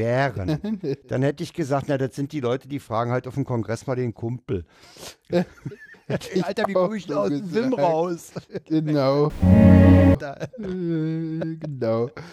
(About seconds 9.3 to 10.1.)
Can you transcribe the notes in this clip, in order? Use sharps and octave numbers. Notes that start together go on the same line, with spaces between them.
F#2 D#3 A3 C#4
A2
F#2